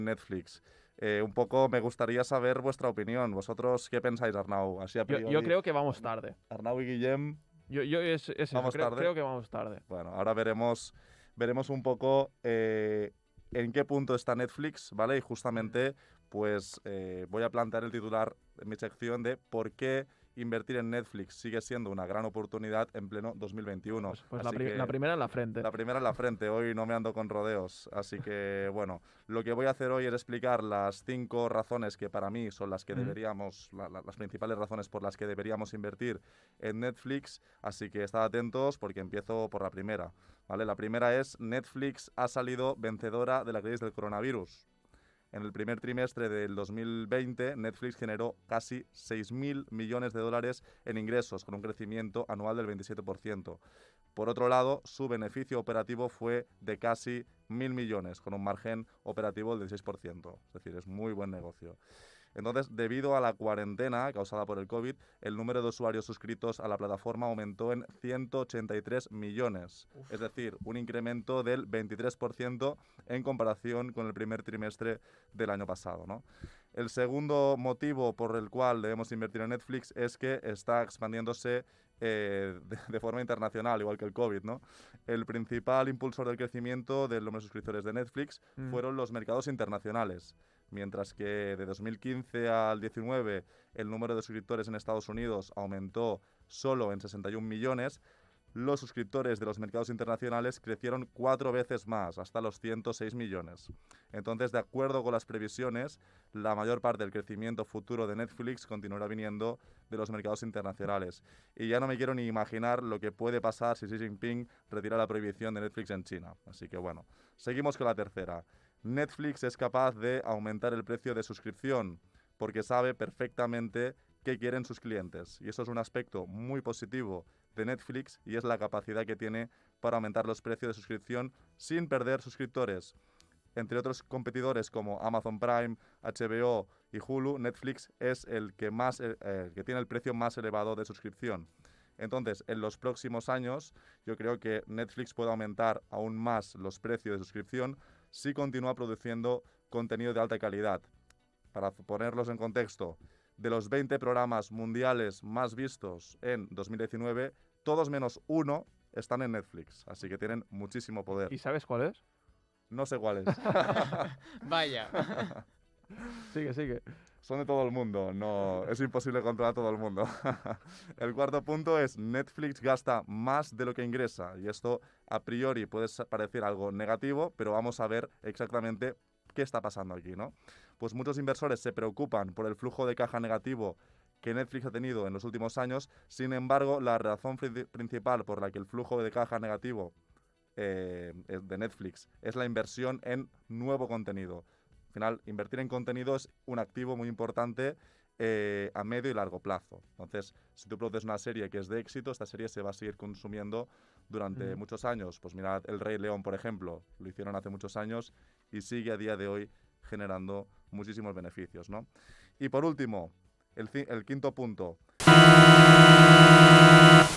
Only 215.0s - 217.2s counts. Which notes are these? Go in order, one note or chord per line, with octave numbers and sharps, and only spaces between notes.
D#3 E3 F4 F#5 B5